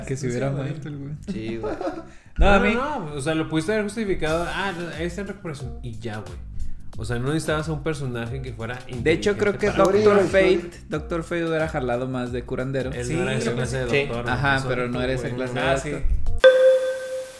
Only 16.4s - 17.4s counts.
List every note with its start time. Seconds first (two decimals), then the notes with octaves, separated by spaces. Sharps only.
16.44 C5